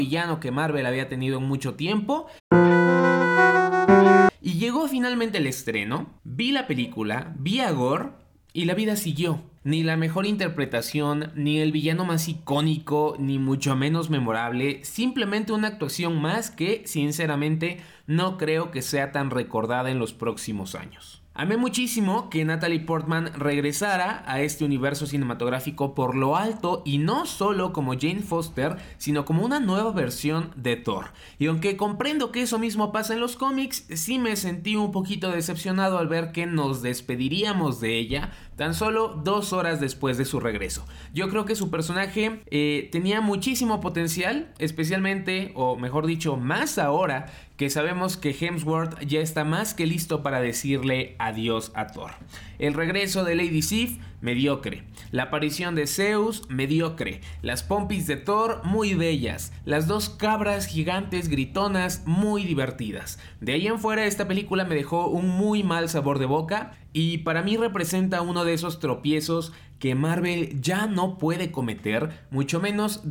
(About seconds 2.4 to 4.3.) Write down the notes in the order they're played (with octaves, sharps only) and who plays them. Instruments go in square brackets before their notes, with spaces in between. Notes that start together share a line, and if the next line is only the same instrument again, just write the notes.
[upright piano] F3 [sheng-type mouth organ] B4
[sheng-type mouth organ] B4
C4
B4
B4
F#4
F#4
F#4
[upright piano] G3 [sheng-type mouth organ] F#4
[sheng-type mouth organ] F#4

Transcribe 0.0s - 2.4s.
villano que Marvel había tenido en mucho tiempo.